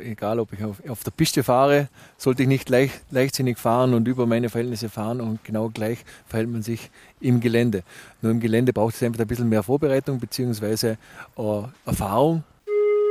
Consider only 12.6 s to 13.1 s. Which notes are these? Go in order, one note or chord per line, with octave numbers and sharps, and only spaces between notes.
G#4